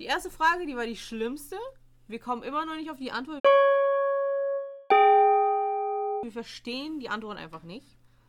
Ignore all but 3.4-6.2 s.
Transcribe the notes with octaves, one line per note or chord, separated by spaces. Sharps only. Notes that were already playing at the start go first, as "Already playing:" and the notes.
C#5 C#6
G#4 G5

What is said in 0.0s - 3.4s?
Die erste Frage, die war die schlimmste. Wir kommen immer noch nicht auf die Antwort.